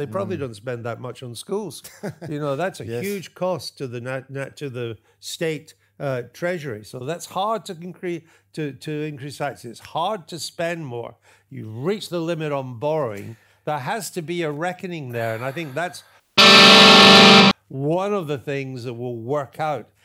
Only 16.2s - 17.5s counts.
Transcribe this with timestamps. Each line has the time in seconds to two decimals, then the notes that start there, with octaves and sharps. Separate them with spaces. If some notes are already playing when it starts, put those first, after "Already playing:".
16.38 G3 A3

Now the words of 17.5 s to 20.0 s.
one of the things that will work out